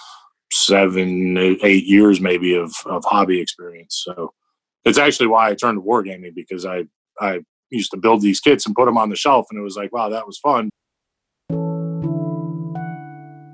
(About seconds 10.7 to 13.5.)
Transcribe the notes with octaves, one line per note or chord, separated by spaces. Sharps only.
E3 C#4 A4
D3 E4
F#5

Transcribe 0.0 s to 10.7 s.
seven, eight years maybe of, of hobby experience. So it's actually why I turned to wargaming because I, I used to build these kits and put them on the shelf and it was like, wow, that was fun.